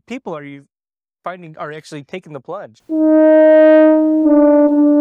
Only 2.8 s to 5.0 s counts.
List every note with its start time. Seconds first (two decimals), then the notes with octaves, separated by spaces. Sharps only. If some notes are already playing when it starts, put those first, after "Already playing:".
2.92 D#4
4.25 D4
4.70 D4